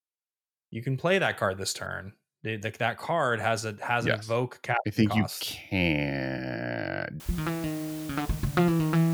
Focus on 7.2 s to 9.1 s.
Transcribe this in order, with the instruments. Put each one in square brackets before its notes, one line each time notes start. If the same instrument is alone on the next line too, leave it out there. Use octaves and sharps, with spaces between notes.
[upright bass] F3
D#3
E3
D#3
C#3
D3
D#3
D3
F3
E3
D#3
E3